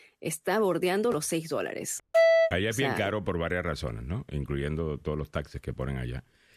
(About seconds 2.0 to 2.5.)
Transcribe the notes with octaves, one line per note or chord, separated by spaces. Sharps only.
E5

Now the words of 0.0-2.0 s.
está bordeando los 6 dólares.